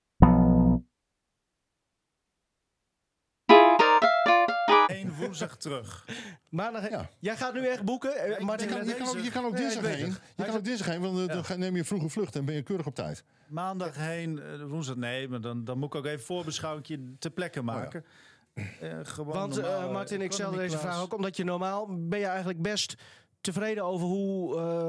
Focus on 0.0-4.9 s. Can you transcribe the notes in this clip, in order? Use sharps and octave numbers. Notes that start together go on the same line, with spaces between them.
B1 F3 B3
E4 F4 G#4
D#4 A#4 C5 D5
E5 F5
F4 D5
F5
D#4 G#4 B4 D6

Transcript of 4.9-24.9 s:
heen, woensdag terug. Maandag, Ja. Jij gaat nu echt boeken? Eh, ik Martin, Je kan, je kan ook, je kan ook dinsdag heen. Je kan ook dinsdag heen, want eh, dan ga- neem je vroege vlucht en ben je keurig op tijd. Maandag heen, eh, woensdag nee, maar dan, dan moet ik ook even voorbeschouwing ter plekke maken. Eh, gewoon Want Martin, ik stel deze vraag ook omdat je normaal ben je eigenlijk best tevreden over hoe,